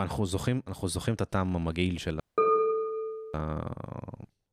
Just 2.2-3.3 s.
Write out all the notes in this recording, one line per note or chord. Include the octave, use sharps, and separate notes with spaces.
A4